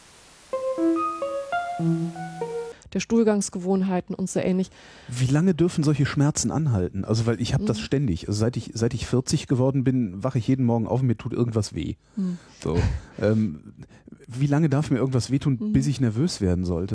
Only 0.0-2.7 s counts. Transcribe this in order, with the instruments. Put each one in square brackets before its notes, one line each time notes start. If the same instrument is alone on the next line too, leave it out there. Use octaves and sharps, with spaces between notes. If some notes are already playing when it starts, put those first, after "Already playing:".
[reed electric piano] C5
E4
D#6
C#5
F5
E3
F#5
A#4